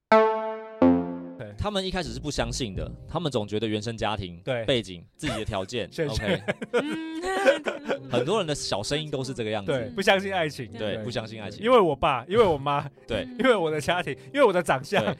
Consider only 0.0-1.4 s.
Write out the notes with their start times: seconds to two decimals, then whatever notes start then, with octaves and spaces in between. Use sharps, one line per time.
0.12 A3
0.81 F2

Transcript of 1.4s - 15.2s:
他们一开始是不相信的，他们总觉得原生家庭对背景自己的条件，OK，很多人的小声音都是这个样子，对，不相信爱情，对，不相信爱情，因为我爸，因为我妈，对，因为我的家庭，因为我的长相，